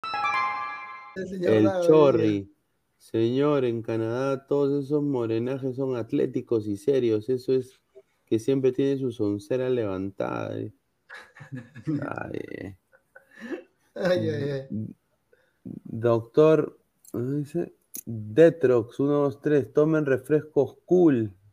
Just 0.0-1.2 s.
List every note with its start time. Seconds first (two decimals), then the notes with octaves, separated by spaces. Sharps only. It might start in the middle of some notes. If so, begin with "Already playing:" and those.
0.04 E6
0.14 G#5
0.24 D6
0.34 C6